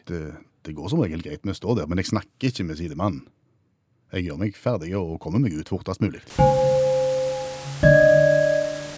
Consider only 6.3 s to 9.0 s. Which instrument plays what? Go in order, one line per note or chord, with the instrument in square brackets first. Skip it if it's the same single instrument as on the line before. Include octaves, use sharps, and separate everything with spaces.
[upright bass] C#3 [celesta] C5 G#5
[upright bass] D3 [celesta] D5 D#5 G#6